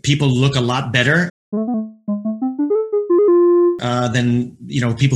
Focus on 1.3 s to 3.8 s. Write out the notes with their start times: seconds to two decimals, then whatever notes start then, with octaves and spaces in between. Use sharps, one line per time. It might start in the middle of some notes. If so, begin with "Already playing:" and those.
1.52 G#3
1.57 A3
1.68 B3
1.74 A3
2.08 G#3
2.25 A3
2.42 C4
2.59 D4
2.70 G#4
2.75 A4
2.92 G#4
3.10 F4
3.18 G#4
3.28 F4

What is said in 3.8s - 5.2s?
uh, than you know people